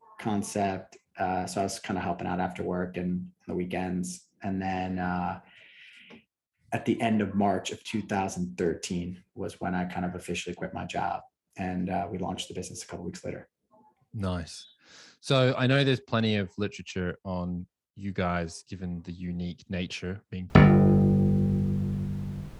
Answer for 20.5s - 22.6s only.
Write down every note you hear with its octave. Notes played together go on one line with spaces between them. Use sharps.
G1 F2